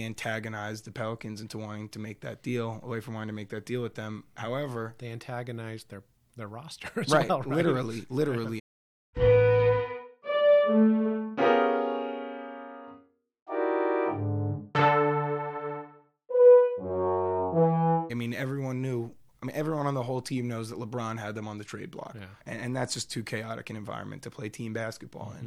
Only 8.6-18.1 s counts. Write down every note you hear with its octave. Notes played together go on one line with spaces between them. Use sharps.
A1 B3 F4 A#4 B4
D5
A3
B3 C#4 F4 G4 G#4 A#4
D#4 E4 F#4 G4 A#4 D5
G#2 D3
D3 A4
B4
F#2
E3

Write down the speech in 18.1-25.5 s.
I mean, everyone knew. I mean, everyone on the whole team knows that LeBron had them on the trade block, Yeah. and, and that's just too chaotic an environment to play team basketball Mm-hmm.